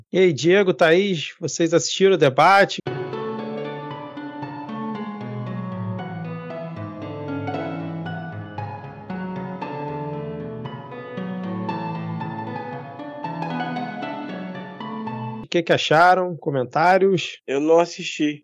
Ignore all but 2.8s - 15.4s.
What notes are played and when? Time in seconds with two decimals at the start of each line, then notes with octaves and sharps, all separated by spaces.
2.87 C#3 F#4
3.13 A3 A4
3.39 D3 C#5
3.57 C#5
3.64 D4 D5
3.90 C#3 B5
4.17 D4
4.42 C#3 A5
4.69 A3
4.95 G#3
5.21 B2
5.46 F#3
5.72 A2
5.99 E3 F#5
6.24 B3
6.50 E3 E5
6.76 G#2
7.02 D3
7.28 C#4
7.47 F#5
7.54 E3 E5
7.80 G#2
8.05 E3 F#5
8.32 G#2
8.58 C#3 G#5
8.84 C#2
9.10 F#3
9.36 C#3
9.61 D3 A5
9.88 E2
10.13 A3
10.40 B2
10.65 C#3 B5
10.91 B3
11.17 F#3
11.43 A2
11.69 E3 A5
11.95 A2
12.20 C#3 A5
12.38 A5
12.47 B3
12.56 G#5
12.73 C#3
12.99 D4
13.24 E3 A5
13.42 G#5
13.50 B3
13.60 F#5
13.76 G#3 F#5
14.02 D4 E5
14.29 F#3 C#5
14.54 C#3 D5
14.80 A3 B5
15.06 B2 A5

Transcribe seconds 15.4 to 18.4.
O que, que acharam? Comentários? Eu não assisti.